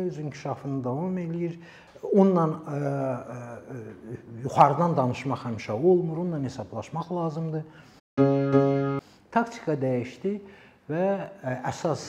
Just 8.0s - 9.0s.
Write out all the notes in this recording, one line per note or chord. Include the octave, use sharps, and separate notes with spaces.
C#3 G#4
C#3 G#4